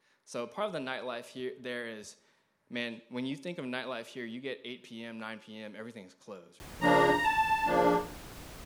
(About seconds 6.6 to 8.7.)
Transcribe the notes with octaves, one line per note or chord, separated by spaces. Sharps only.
C#3 F3 A#3 D4 A#5
A5
C#3 F3 A#3 D4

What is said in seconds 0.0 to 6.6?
So part of the nightlife here there is, man, when you think of nightlife here, you get 8 p.m., 9 p.m., everything's closed,